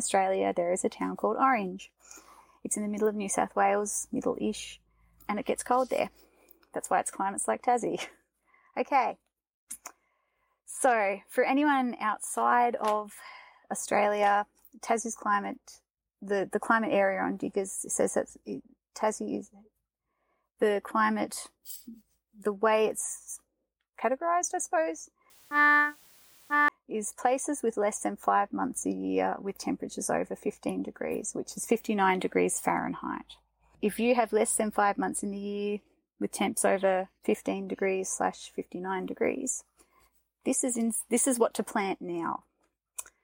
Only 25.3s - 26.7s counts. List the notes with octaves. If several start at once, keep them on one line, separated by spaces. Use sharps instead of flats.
D4
D4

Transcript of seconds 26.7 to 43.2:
is places with less than five months a year with temperatures over 15 degrees, which is 59 degrees Fahrenheit. If you have less than five months in the year with temps over 15 degrees slash 59 degrees, this is in, this is what to plant now.